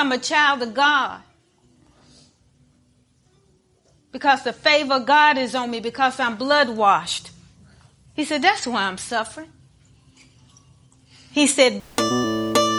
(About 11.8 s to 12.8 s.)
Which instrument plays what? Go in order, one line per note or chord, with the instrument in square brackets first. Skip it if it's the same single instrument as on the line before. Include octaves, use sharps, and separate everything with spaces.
[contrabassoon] A2 [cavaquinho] D5
[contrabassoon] B2
A2
[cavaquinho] D5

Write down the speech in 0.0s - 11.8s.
I'm a child of God. Because the favor of God is on me. Because I'm blood washed. He said, That's why I'm suffering. He said,